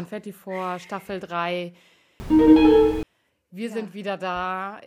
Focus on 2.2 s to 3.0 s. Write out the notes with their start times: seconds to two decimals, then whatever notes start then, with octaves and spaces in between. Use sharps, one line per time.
2.30 D#4
2.39 A#4
2.48 D#4
2.56 G#5
2.65 A4